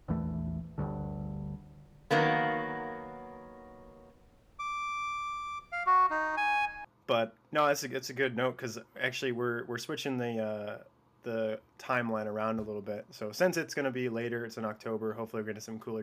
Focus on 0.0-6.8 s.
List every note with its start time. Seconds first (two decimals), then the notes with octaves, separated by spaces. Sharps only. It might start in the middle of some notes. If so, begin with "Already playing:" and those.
0.08 A#1 E2 E3 A3
0.78 G1 D2 G2 D3
2.11 D#3 F#3 A#3 B3
4.59 D6
5.72 F5
5.87 F#4
6.10 D#4
6.37 G#5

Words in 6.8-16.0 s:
But no, it's a, it's a good note because actually we're, we're switching the, uh, the timeline around a little bit. So since it's going to be later, it's in October, hopefully we're getting some cooler